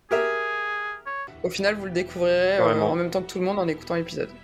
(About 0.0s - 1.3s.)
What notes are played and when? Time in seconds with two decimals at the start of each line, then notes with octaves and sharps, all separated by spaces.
0.11 G4 G#4 A#4 E5
1.06 C#5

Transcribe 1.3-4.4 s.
Au final, vous le découvrirez en même temps que tout le monde en écoutant l'épisode.